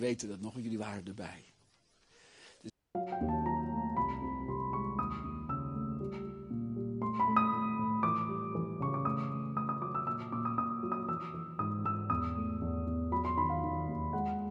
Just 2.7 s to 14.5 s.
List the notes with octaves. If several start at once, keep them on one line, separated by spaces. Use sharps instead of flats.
F#3 F5
G5
D#2
A5
F#3 A#5
A3
C2 B5
C3
C2 C6
G#3 C#6
D#2 D#6
D#2
C#3 E6
A3
G3
G3
A#2
G3
A3 C6
B5
A3
D#6
A3
A2
E3 D6
G3
E3
C#3 C#6
D6
A3 D#6
A3
A3 D#6
D#6
F#3 D6
E6
A#2 E6
A#2 D6
D#6
A#2 D#6
F#3
D#6
E3 E6
E3
G#2 D#6
G#2 E6
E2 D#6
A3
E2
E2
F#3 B5
C6
D#3 B5
F5
D#3
D#2
G#3 F#5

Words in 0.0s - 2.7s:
weten dat nog, jullie waren erbij. De